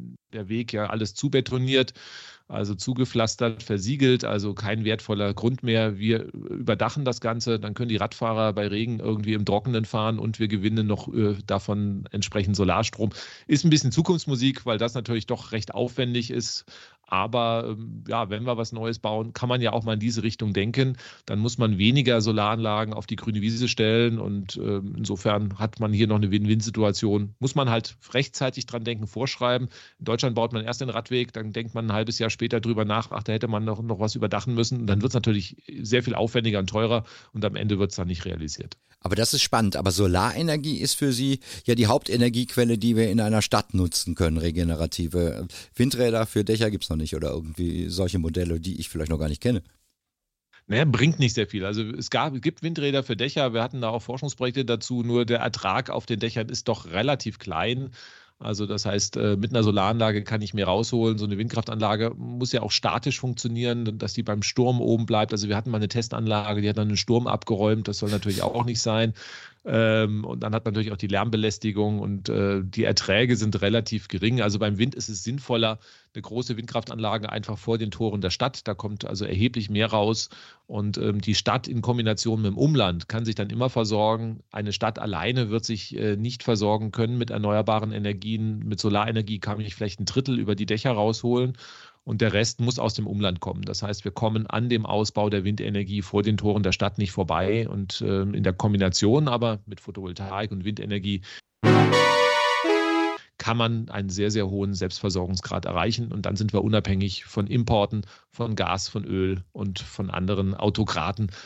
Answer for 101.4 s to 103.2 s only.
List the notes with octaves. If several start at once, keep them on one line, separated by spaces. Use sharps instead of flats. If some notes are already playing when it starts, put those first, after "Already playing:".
A2 D3 D#3 C4 F#4
B4 D5 A#5 B5 C#6
E4 G#4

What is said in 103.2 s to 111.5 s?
kann man einen sehr, sehr hohen Selbstversorgungsgrad erreichen. Und dann sind wir unabhängig von Importen, von Gas, von Öl und von anderen Autokraten.